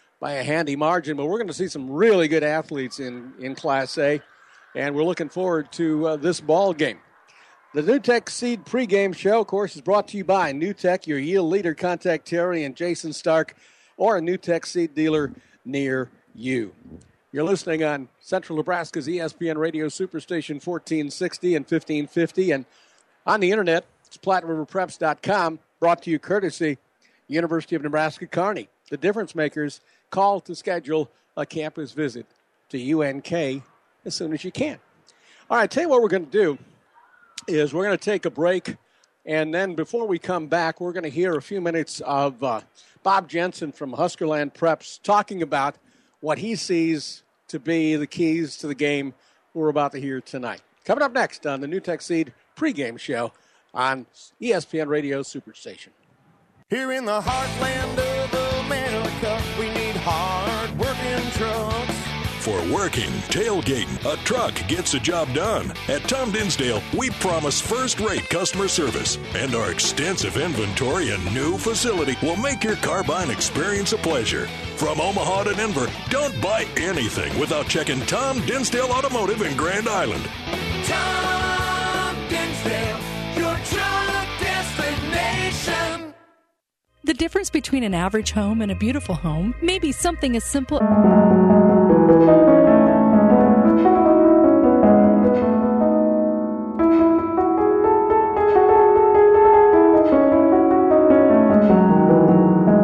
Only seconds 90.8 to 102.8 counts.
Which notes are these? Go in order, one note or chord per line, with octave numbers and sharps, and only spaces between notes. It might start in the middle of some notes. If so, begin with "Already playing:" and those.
Already playing: G#3 A3
G#3
F#3
G#3
F#3
G#3
F#3
E3
E3
D#4
C#4
A3
A3
G#3
B3
A3
E4
F#4
E4
D#4
E4
C#4
B3
G#3
D#4
B3
A3
B3
D#4
E4
E4
E4
F#4
G#4
A4
A4
G#4
F#4
A4
G#4
A4
G#4
A4
A4
G#4
E4
D#4
C#4
E4
F#4
F#4
D#4
C#4
A3
G#3
F#3
D#3
E3
F#3
G#3